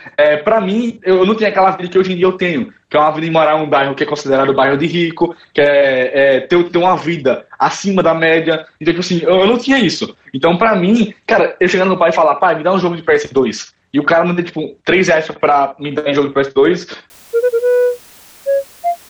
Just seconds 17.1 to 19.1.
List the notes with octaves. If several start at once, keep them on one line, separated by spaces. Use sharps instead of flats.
A#4
B4
A#4
B4
C#5
F5